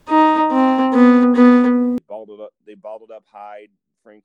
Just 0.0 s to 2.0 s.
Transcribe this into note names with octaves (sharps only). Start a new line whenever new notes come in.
D#4
C4
B3
B3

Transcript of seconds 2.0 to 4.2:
balled up. They balled up high. Frank